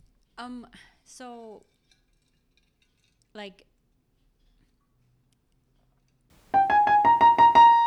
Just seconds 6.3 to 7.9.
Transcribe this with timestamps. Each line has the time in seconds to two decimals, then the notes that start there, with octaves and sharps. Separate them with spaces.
6.54 G5
6.70 G#5
6.87 G#5
7.05 A#5
7.21 A#5
7.38 A#5
7.55 A#5